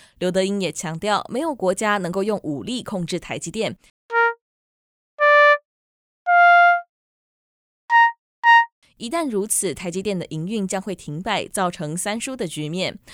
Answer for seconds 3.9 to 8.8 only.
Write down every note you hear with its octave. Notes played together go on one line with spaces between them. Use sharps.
A#4
D5
F5
A#5
A#5